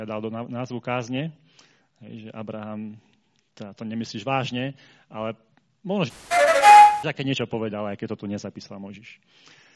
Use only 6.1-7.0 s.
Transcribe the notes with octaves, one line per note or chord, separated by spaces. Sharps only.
F5
D5
E5
C#5
G#5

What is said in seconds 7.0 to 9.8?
že také niečo povedal, aj keď to tu nezapísal Možiš.